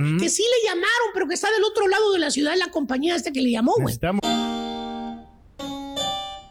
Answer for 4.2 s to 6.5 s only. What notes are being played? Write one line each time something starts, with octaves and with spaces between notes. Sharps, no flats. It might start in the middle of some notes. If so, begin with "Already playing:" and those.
A#3 D#4 G4 F5
C#4
D5 G5